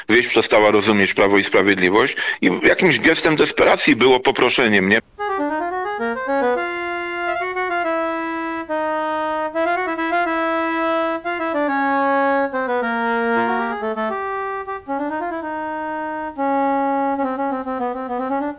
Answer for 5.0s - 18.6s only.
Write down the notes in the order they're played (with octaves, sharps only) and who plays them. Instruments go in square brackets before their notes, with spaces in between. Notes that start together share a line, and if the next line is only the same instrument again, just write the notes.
[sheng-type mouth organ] G#4
G4
D4
D#4
F4
F#4
G#4
A#3 A#4
C5
C#4 C#5
B3 B4
F4 F5
E5
F5
F#4 F#5
F#4 F#5
F4 F5
E4 E5
D#4 D#5
E4 E5
F4 F5
F#4 F#5
E4 E5
E4 E5
F4 F5
E4 E5
F4 F5
E4 E5
D4 D5
C#4 C#5
C4 C5
B3 B4
A#3 A#4
F4
F#4
G4
G#4
A3 A4
A3 A4
G4
G4
C#4
D4
D#4
F4
E4
D#4
C#4
C#4
C4
C#4
C4
C4
B3
C4
B3
C4
C#4
D4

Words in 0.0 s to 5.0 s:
Wieś przestała rozumieć Prawo i Sprawiedliwość i jakimś gestem desperacji było poproszenie mnie.